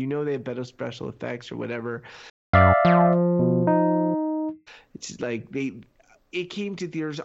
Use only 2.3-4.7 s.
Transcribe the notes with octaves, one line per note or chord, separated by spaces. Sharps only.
F#2 D5 E5 F5
F3
B2
D#4